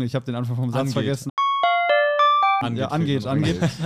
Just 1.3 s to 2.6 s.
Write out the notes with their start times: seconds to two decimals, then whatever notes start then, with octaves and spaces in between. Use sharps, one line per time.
1.38 C#6
1.63 F5
1.89 D5
2.19 D6
2.43 G5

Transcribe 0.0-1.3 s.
Ich habe den Anfang vom Satz Angeht, vergessen.